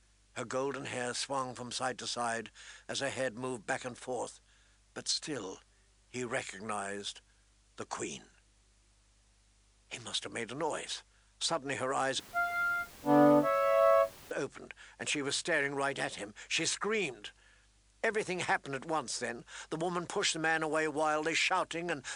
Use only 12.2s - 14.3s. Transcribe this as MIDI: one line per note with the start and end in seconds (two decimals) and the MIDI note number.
12.35 12.81 77
13.05 13.39 50
13.05 13.39 59
13.05 13.39 62
13.43 14.02 73
13.43 14.02 76